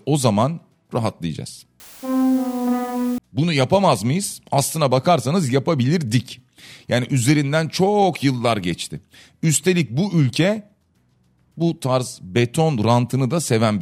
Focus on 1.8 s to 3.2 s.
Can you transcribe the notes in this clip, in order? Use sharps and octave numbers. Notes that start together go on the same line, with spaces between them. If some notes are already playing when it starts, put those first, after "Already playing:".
C4
B3
B3